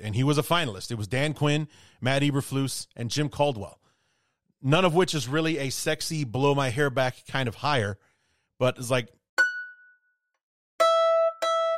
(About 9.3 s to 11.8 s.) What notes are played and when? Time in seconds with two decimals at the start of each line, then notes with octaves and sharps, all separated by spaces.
9.38 F#6
10.80 E5
11.42 E5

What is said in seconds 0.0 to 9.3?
And he was a finalist. It was Dan Quinn, Matt Eberflus, and Jim Caldwell. None of which is really a sexy blow my hair back kind of hire. But it's like